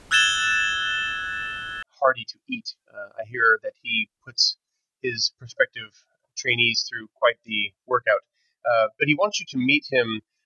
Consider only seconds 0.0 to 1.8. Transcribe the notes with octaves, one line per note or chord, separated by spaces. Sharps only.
E6 F#6 G#6 A6 E7 G7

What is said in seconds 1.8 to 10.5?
hearty to eat. Uh, I hear that he puts his prospective trainees through quite the workout. Uh, but he wants you to meet him